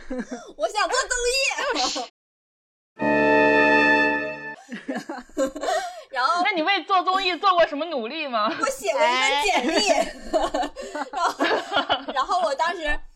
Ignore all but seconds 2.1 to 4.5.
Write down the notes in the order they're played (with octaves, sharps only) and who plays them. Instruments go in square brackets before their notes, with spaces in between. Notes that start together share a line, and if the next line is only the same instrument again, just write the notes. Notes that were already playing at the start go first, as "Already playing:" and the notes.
[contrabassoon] D2 [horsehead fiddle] A4 D#5 [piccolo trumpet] A5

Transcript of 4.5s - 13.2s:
艺，然后那你为做综艺做过什么努力吗？我写过一份简历，然后然后我当时